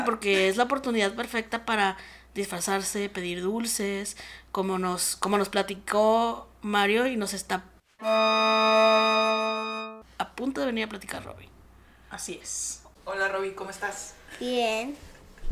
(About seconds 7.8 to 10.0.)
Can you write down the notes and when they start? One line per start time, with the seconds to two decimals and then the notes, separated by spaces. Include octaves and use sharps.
8.04 A3 E5 D#6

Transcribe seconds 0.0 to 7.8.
porque es la oportunidad perfecta para disfrazarse, pedir dulces, como nos, como nos platicó Mario y nos está